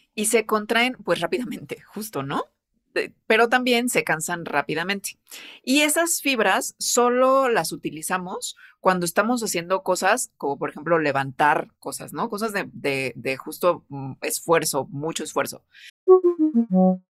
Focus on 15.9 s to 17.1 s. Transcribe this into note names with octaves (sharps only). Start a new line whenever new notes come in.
F#4
F4
D#4
A#3
F#3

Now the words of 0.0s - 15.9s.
y se contraen pues rápidamente, justo, ¿no? Pero también se cansan rápidamente. Y esas fibras solo las utilizamos cuando estamos haciendo cosas como, por ejemplo, levantar cosas, ¿no? Cosas de, de, justo mm, esfuerzo, mucho esfuerzo.